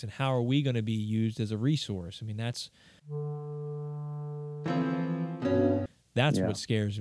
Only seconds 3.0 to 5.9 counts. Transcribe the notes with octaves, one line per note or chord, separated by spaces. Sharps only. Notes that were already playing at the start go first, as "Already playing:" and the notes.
D3
E3 F3 C4
G2 B2 C#4